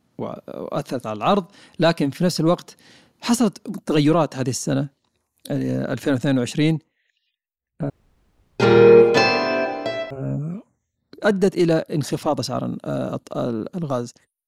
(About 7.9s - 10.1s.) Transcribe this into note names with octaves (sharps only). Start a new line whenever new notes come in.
D#2 A#2 G3 A#3 G4 G#4
B3 D4 E4 G4 A4 C5
E5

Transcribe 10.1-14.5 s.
أدت إلى انخفاض أسعار آه، الغاز.